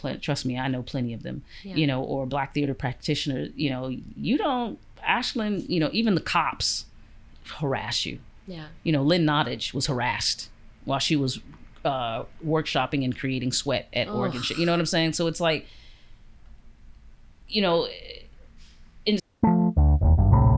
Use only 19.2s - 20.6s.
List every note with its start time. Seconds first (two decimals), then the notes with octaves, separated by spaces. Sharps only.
19.43 F3 A3
19.77 D2
20.01 E1 D#2
20.17 G#1 G2
20.30 D1 A#1 A2 C3